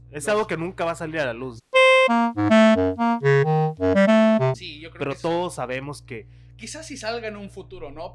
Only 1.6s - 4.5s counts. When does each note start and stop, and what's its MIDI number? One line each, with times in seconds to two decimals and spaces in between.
1.75 2.05 72
2.09 2.27 58
2.37 2.47 44
2.50 2.75 57
2.76 2.90 42
2.98 3.14 58
3.23 3.40 49
3.44 3.67 51
3.80 3.94 42
3.95 4.05 55
4.08 4.35 57
4.39 4.50 48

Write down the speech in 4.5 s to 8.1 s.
Sí, yo creo pero que sí. todos sabemos que Quizás sí salga en un futuro, ¿no?